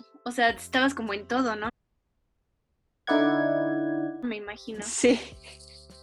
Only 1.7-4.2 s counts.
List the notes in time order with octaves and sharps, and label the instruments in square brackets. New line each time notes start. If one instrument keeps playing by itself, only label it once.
[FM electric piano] D3 D#4 E4 D5 F#5 G#6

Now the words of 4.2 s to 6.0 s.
Me imagino. Sí.